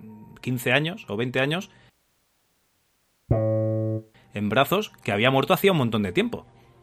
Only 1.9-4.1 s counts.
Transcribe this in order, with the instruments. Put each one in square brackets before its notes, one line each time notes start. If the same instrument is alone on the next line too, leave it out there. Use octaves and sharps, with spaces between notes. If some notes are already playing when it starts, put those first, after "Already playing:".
[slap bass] A2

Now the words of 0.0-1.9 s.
15 años o 20 años